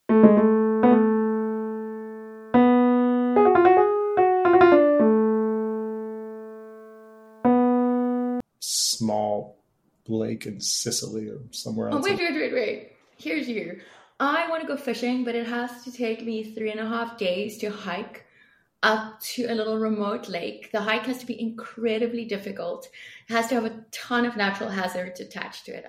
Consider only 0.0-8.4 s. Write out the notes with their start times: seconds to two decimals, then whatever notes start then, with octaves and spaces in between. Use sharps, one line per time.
0.09 A3
0.23 G#3
0.37 A3
0.83 B3
0.91 A3
2.54 B3
3.36 G#4
3.45 F#4
3.55 F4
3.65 F#4
3.77 G#4
4.17 F#4
4.45 F4
4.53 F#4
4.61 F4
4.72 D4
4.99 A3
7.45 B3